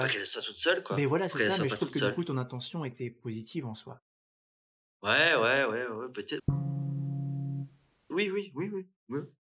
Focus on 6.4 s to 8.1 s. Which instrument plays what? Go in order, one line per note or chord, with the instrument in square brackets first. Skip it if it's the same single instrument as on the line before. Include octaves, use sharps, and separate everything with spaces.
[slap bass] C#3 E3 F3